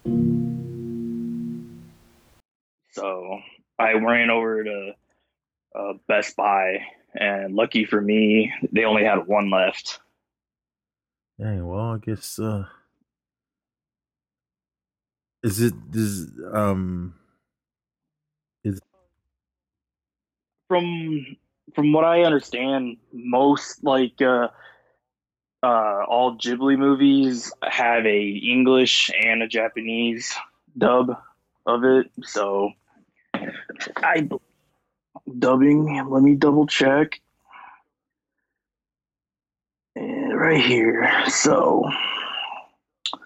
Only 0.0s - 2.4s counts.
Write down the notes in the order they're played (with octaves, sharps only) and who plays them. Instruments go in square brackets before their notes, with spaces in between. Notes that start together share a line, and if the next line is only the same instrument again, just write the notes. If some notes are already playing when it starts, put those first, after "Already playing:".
[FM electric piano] G2 C3 E3 A#3 F4